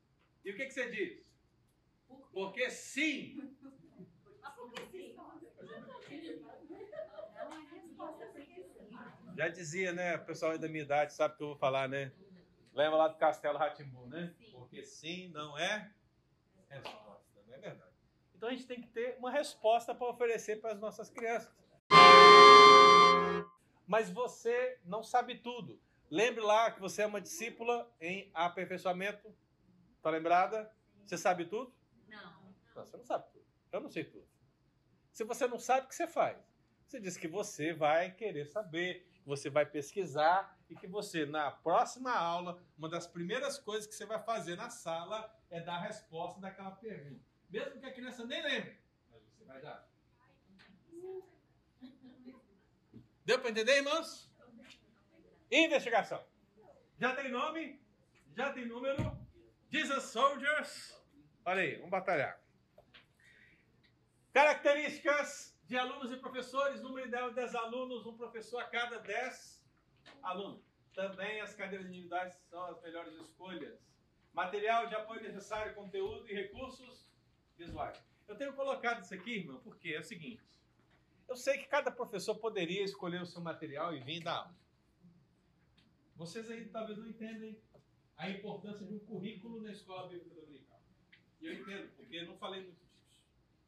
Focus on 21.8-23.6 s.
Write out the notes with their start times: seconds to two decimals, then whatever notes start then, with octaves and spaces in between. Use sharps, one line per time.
21.92 F2 G3 G#3 C6 D6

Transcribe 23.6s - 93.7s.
Mas você não sabe tudo. Lembre lá que você é uma discípula em aperfeiçoamento. Tá lembrada? Você sabe tudo? Não. Não, você não sabe tudo. Eu não sei tudo. Se você não sabe, o que você faz? Você diz que você vai querer saber, você vai pesquisar e que você, na próxima aula, uma das primeiras coisas que você vai fazer na sala é dar a resposta daquela pergunta. Mesmo que a criança nem lembre, mas você vai dar. Deu para entender, irmãos? Investigação. Já tem nome? Já tem número? Jesus Soldiers. Olha aí, vamos batalhar. Características de alunos e professores: número ideal de 10 alunos, um professor a cada 10 alunos. Também as cadeiras individuais são as melhores escolhas. Material de apoio necessário, conteúdo e recursos visuais. Eu tenho colocado isso aqui, irmão, porque é o seguinte. Eu sei que cada professor poderia escolher o seu material e vir dar aula. Vocês aí talvez não entendem a importância de um currículo na escola bíblica dominical. E eu entendo, porque eu não falei muito disso.